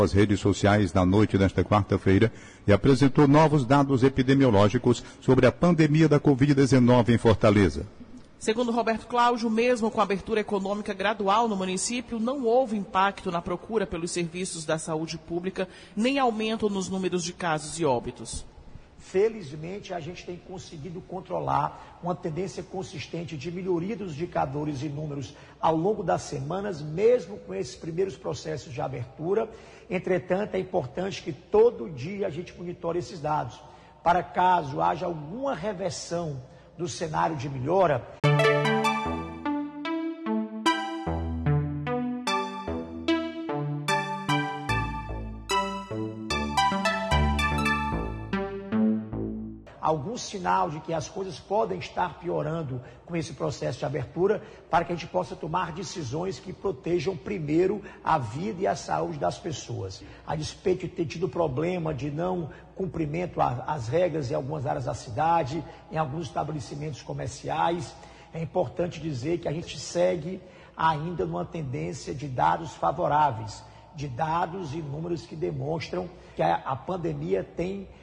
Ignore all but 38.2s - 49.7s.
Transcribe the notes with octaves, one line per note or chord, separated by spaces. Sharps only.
D3 A4 D5
E5
A4 D5
A3 G5 B5
A5 D6
E2
D4
E4
A3
E4 G5 B5
E2
D3
B3
G3 A5 D6
E2
E4
D3
G3 A5 D6
D3 G5 B5
A1 A5 D6
A1
G3 B5 E6
A2
D2 A5 D6
G5 B5
G3
E5 A5
D2 G5 B5
A5 D6
D2
E6
A5 D6
A1
G3
A2
A1